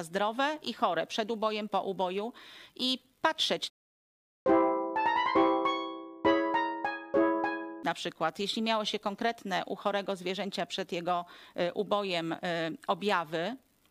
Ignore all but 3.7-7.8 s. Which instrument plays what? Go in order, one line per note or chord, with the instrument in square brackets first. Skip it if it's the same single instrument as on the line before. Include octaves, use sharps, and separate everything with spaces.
[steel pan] E4 G4 C5
A5
A#5
B5
C6
E4 G4 C5 C#6
C#6
E4 G#4 C#5 B5
A#5
G#5
E4 G#4 C#5
G#5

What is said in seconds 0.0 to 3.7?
zdrowe i chore przed ubojem, po uboju i patrzeć